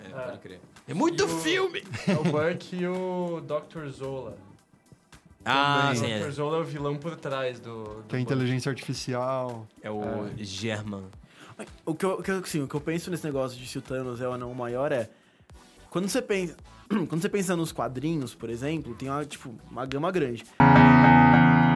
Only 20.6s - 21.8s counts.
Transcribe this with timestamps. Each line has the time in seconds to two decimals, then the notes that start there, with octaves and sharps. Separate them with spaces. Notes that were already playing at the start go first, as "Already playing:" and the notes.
Already playing: E2 C#3
20.75 E2
21.04 E2
21.33 E2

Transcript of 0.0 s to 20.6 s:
É, pode crer. É muito o- filme! É o Buck e o Dr. Zola. Ah, o sim, Dr. é. Zola é o vilão por trás do. do Que é a inteligência artificial. É o German. O que, eu, o que eu- assim, o que eu penso nesse negócio de se o Thanos é ou não o maior é. Quando você pensa. Quando você pensa nos quadrinhos, por exemplo, tem uma, tipo, uma gama grande.